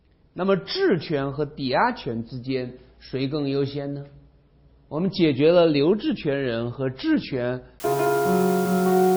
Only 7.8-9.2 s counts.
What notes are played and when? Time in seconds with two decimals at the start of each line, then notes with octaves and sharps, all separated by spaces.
7.84 C#3 F4
7.99 F4
8.25 F#3
8.65 F#3
8.86 F#4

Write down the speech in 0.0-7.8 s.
那么质权和抵押权之间谁更优先呢？我们解决了留置权人和质权、